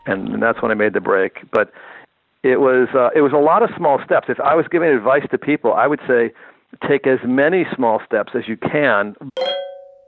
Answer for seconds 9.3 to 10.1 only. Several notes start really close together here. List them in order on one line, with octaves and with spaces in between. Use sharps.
C5 F#5 C#5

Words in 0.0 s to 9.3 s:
And, and that's when I made the break. But it was uh, it was a lot of small steps. If I was giving advice to people, I would say take as many small steps as you can.